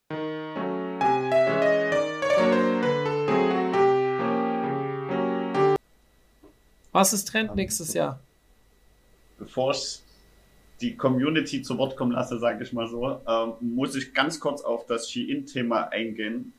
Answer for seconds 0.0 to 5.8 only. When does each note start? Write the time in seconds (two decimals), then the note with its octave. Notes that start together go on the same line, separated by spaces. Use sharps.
0.10 D#3
0.56 F#3 A3 C#4
1.01 C3 G#5
1.32 E5
1.47 E3 G#3 C#4
1.62 D#5
1.92 D#3 D5
2.22 C#5
2.30 D5
2.37 F#3 A#3 D4 C#5
2.52 C5
2.83 D3 B4
3.06 A4
3.28 F#3 A3 C4 G#4
3.51 F#4
3.73 C3 G4
4.19 F3 A#3 C#4
4.64 C#3
5.09 F#3 A#3 C#4
5.54 D3 G4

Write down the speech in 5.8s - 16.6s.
Was ist Trend nächstes Jahr? Bevor ich die Community zu Wort kommen lasse, sage ich mal so, ähm, muss ich ganz kurz auf das Shein-Thema eingehen.